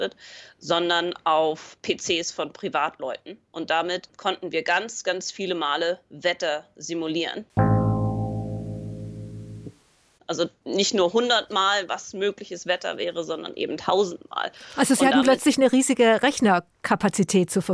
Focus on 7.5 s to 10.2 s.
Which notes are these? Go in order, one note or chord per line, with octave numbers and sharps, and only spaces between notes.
A1 G#2 C4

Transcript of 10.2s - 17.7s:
Also nicht nur 100 Mal, was mögliches Wetter wäre, sondern eben 1000 Mal. Also Sie hatten plötzlich eine riesige Rechnerkapazität zur genau.